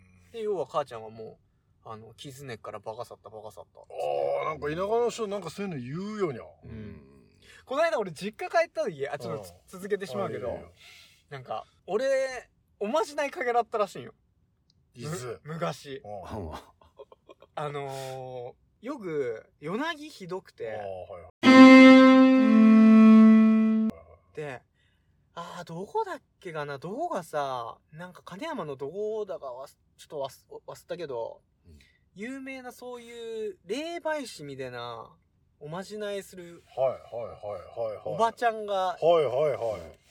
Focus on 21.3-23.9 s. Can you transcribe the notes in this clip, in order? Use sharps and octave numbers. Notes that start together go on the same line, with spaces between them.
C4
A3